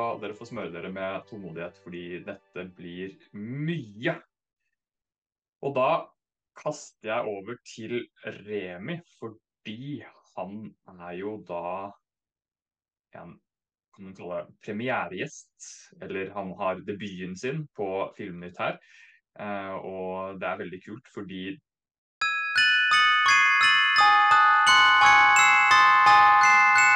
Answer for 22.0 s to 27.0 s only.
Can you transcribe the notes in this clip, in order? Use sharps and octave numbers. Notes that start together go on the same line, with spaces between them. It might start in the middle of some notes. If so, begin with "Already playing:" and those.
E6 G#6 D#7
F#6 A6 D#7 F#7
D#6 A6 C#7 F#7
C#6 G#6 C7 D#7
E6 A6 D#7 F#7
G#5 D#6 A6
A5 D#6 F#6
C6 F#6 C#7 F#7
G#5 C#6 E6 G#6 C#7
E6 C7 E7
C6 D#6 A6
G#5 C6 D#6 A6
F#6 C7 E7
F#6 C#7 E7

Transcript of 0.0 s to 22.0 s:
dere får smøre dere med tålmodighet, fordi dette blir mye. Og da kaster jeg over til Remi, fordi han er jo da en kan man kalle premieregjest. Eller han har debuten sin på Filmnytt her. Eh, og det er veldig kult fordi